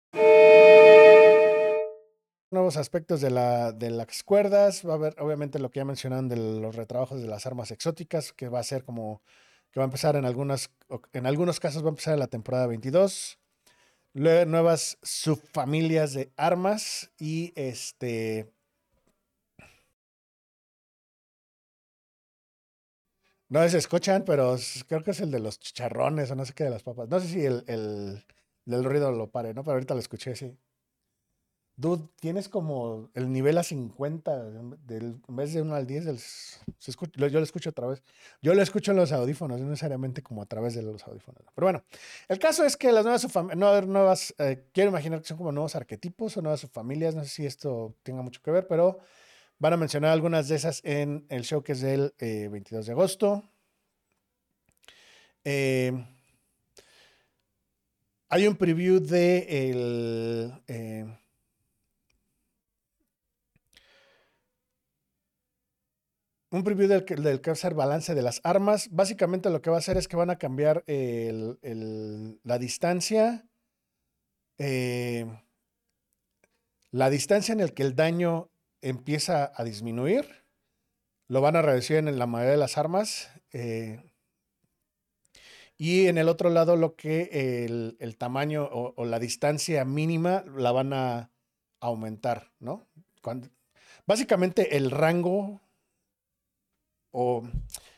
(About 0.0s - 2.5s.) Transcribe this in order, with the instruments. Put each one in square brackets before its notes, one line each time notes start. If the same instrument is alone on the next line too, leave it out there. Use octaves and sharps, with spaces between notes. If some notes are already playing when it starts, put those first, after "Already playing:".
[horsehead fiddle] A4 D#5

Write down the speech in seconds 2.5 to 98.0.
nuevos aspectos de, la, de las cuerdas, va a haber obviamente lo que ya mencionaron de los retrabajos de las armas exóticas, que va a ser como, que va a empezar en, algunas, en algunos casos va a empezar en la temporada 22. Luego nuevas subfamilias de armas y este... No se escuchan, pero creo que es el de los chicharrones o no sé qué de las papas. No sé si el, el del ruido lo pare, ¿no? Pero ahorita lo escuché, sí. Dude, tienes como el nivel a 50, del, en vez de 1 al 10, yo lo escucho otra vez. Yo lo escucho en los audífonos, no necesariamente como a través de los audífonos. Pero bueno, el caso es que las nuevas, no, nuevas eh, quiero imaginar que son como nuevos arquetipos o nuevas familias, no sé si esto tenga mucho que ver, pero van a mencionar algunas de esas en el show que es del 22 eh, de agosto. Eh, hay un preview de el un preview del, del hacer balance de las armas. Básicamente lo que va a hacer es que van a cambiar la distancia. Eh, la distancia en la que el daño empieza a disminuir. Lo van a reducir en la mayoría de las armas. Eh, y en el otro lado, lo que el, tamaño o, la distancia mínima la van a aumentar, ¿no? básicamente el rango o